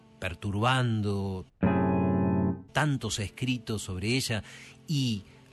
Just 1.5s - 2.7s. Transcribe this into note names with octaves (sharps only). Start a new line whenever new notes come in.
F#2 A2 C3 A3 G#4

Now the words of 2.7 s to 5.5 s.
Tanto se ha escrito sobre ella y